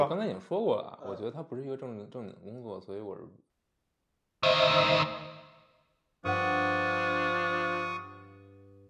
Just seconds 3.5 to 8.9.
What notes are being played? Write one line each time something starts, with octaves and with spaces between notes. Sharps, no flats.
D2 D#3 C5 D#5 E5
G2 F3 D4 B4 F#5 C#6 D#6